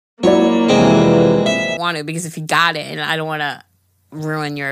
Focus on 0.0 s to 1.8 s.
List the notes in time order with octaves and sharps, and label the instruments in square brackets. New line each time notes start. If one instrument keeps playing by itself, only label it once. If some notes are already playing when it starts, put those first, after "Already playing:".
[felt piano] F#3 E4 D5 [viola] A#3 [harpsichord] C#5
[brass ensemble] F2 C3 E3 [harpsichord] G#3 C4
[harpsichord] E5